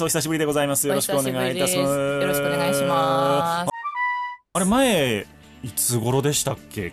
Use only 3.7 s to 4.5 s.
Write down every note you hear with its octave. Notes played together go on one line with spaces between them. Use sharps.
A#5
D6
B5